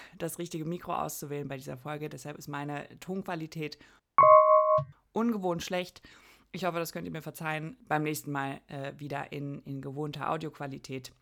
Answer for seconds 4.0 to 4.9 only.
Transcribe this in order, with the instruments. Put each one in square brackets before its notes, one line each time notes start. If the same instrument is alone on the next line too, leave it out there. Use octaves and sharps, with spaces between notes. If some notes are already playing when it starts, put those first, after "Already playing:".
[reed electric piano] D#5 C6 C#6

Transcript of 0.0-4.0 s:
das richtige Mikro auszuwählen bei dieser Folge. Deshalb ist meine Tonqualität